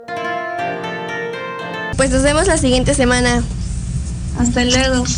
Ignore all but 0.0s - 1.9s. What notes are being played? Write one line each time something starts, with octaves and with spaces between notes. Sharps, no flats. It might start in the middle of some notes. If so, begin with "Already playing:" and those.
Already playing: A#3
F4
E4
F4
C3 F3 A#3 D4 G4
A4
A#4
C5
A2 F3 A3 D4 C5
A4